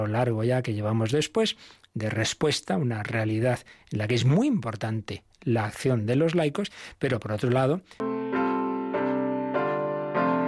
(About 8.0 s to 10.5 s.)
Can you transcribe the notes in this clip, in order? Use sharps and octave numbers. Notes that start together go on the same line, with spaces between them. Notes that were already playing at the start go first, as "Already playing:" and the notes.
Already playing: C3 A3 C4 A4
G3 C4 F4 A4
C3 G3 D4 A4
D3 G3 D4 F4 D5
C3 F3 A3 D4 F4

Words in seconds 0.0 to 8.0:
largo ya que llevamos después, de respuesta, una realidad en la que es muy importante la acción de los laicos, pero por otro lado,